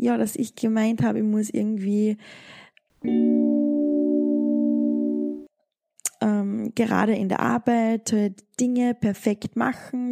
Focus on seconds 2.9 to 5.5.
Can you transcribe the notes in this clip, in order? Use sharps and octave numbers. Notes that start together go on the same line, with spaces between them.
A#3 D4 F#4